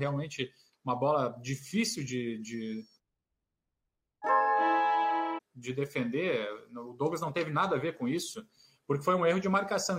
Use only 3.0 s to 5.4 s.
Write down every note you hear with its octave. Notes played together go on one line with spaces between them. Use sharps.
D#4 A4 C5 G#5
E4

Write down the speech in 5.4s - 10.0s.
de defender. O Douglas não teve nada a ver com isso, porque foi um erro de marcação.